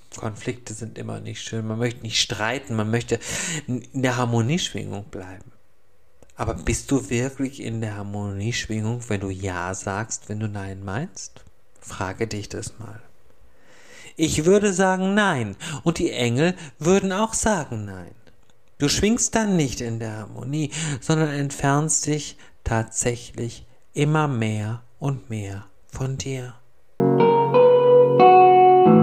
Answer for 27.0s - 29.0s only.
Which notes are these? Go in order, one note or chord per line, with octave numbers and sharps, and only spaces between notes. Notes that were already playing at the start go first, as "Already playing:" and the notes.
Already playing: C#3 F#3 A#3
A#4
B4
F#4
A2 E3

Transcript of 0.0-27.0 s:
Konflikte sind immer nicht schön, man möchte nicht streiten, man möchte in der Harmonieschwingung bleiben. Aber bist du wirklich in der Harmonieschwingung, wenn du Ja sagst, wenn du Nein meinst? Frage dich das mal. Ich würde sagen Nein, und die Engel würden auch sagen Nein. Du schwingst dann nicht in der Harmonie, sondern entfernst dich tatsächlich immer mehr und mehr von dir,